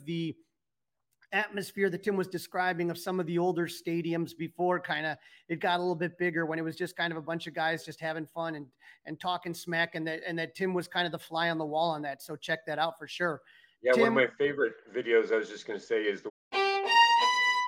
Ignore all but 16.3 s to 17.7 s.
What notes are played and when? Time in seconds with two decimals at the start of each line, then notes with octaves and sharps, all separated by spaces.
16.53 G4
16.86 A#5
17.20 B5